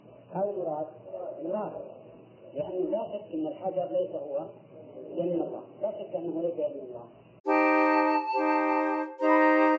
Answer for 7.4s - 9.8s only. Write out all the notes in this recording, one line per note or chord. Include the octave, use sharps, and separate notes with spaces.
D#4 G4 C5 A5
D#4 G4 C5
D#4 G4 C5 A#5
B5
A#5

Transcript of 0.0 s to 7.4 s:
أو مراد؟ مراد. لأنه لا شك أن الحجر ليس هو يمين الله لا شك أنه ليس يمين الله